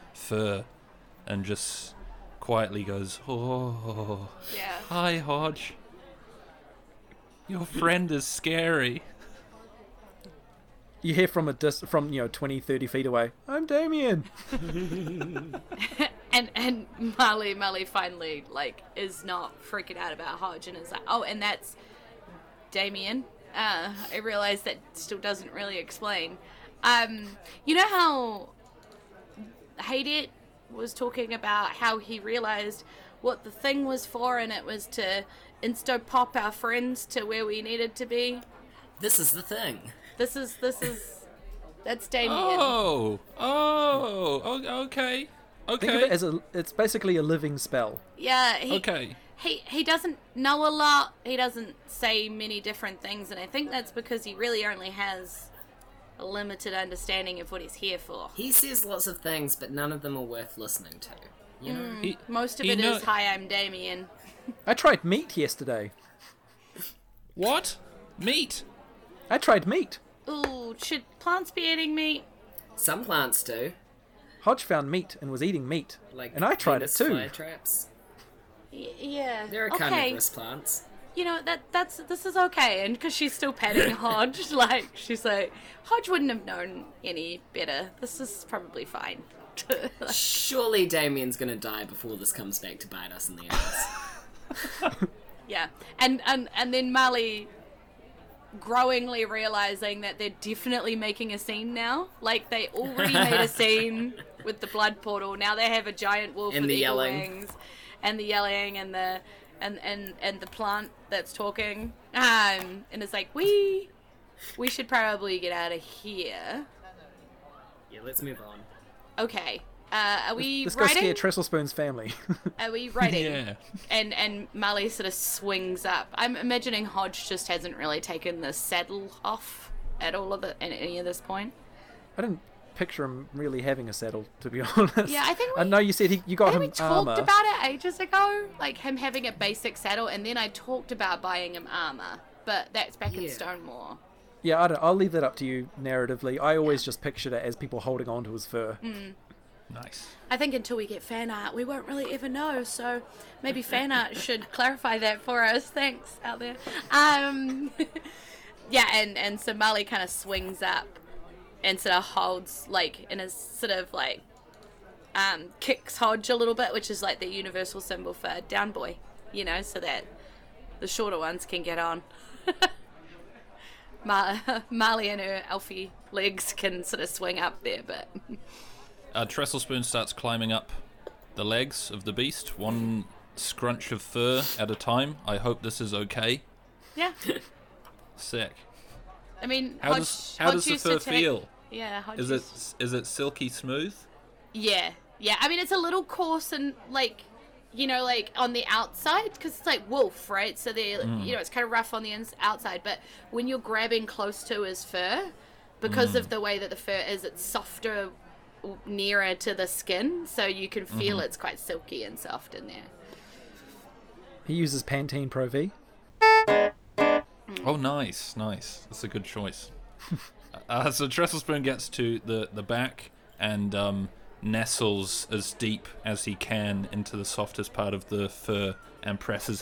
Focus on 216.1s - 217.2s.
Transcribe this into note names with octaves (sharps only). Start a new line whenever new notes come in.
A4
G#3 B3 D4
G#3 B3 D4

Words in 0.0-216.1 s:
fur, and just quietly goes, "Oh, yeah. hi, Hodge. Your friend is scary." You hear from a dis- from you know 20, 30 feet away. I'm Damien. And and Marley Marley finally like is not freaking out about Hodge and is like, oh, and that's Damien. Uh, I realize that still doesn't really explain. Um, you know how Haydet was talking about how he realized what the thing was for, and it was to insta pop our friends to where we needed to be. This is the thing. This is this is that's Damien. Oh, oh, o- okay, Think of it okay, as a. It's basically a living spell. Yeah, he, okay. he he doesn't know a lot. He doesn't say many different things, and I think that's because he really only has a limited understanding of what he's here for. He says lots of things, but none of them are worth listening to. You know? Hmm. He, Most of he it is know- "Hi, I'm Damien." I tried meat yesterday. What? Meat? I tried meat. Ooh, should plants be eating meat? Some plants do, Hodge found meat and was eating meat, like and I tried it Venus too. Flytraps. Y- yeah. They're okay. carnivorous plants. You know that that's this is okay, and because she's still petting Hodge, like she's like Hodge wouldn't have known any better. This is probably fine. Surely Damien's gonna die before this comes back to bite us in the ass. Yeah, and and and then Marley growingly realizing that they're definitely making a scene now. Like they already made a scene with the blood portal. Now they have a giant wolf And with the yelling. wings, and the yelling, and the and and and the plant that's talking. Um, and it's like we we should probably get out of here. yeah, let's move on. Okay. Uh, are we Let's go scare riding? Trestle Spoon's family. Are we riding? Yeah. And and Molly sort of swings up. I'm imagining Hodge just hasn't really taken the saddle off at all of the at any of this point. I didn't picture him really having a saddle, to be honest. Yeah, I think I know you said he, you got him we talked armor. about it ages ago, like him having a basic saddle, and then I talked about buying him armor. But that's back in Yeah. Stonemore. Yeah, I don't, I'll leave that up to you narratively. I always just pictured it as people holding on to his fur. Mm. Nice. I think until we get fan art, we won't really ever know. So maybe fan art should clarify that for us. Thanks out there. Um, yeah, and and so Marley kind of swings up and sort of holds like in a sort of like um, kicks Hodge a little bit, which is like the universal symbol for down boy. You know, so that the shorter ones can get on. Mar- Marley and her elfie legs can sort of swing up there, but Uh, Trestle Spoon starts climbing up the legs of the beast, one scrunch of fur at a time. I hope this is okay. yeah. Sick. I mean, How Hodge, does how Hodge does the fur take- feel? Yeah, Hodge Is used- it is it silky smooth? Yeah, yeah. I mean, it's a little coarse and like, you know, like on the outside because it's like wolf, right? So they, Mm. you know, it's kind of rough on the ins- outside, but when you're grabbing close to his fur, because Mm. of the way that the fur is, it's softer nearer to the skin, so you can feel Mm-hmm. it's quite silky and soft in there. He uses Pantene Pro V.